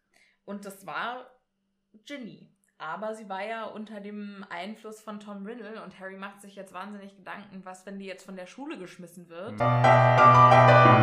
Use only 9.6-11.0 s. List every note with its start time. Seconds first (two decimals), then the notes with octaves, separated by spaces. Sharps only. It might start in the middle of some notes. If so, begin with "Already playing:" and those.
Already playing: B2 D5 F5
9.84 B2 E5 G5
10.17 B2 D6 F6
10.34 B5 D6
10.51 B2 E5 G5
10.68 B4 D5
10.85 A2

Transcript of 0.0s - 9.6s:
Und das war Ginny. Aber sie war ja unter dem Einfluss von Tom Riddle und Harry macht sich jetzt wahnsinnig Gedanken, was, wenn die jetzt von der Schule geschmissen wird.